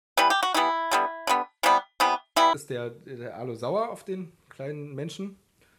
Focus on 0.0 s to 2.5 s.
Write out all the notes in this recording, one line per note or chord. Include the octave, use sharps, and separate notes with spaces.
E3 G3 B3 B4
G4
F#4
E3 G3 B3 E4
D3 G3 B3
D3 G3 B3
C3 E3 G3 B3
C3 E3 G3 B3
E3 G3 B3 E4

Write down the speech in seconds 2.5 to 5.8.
ist der, der Alo sauer auf den kleinen Menschen.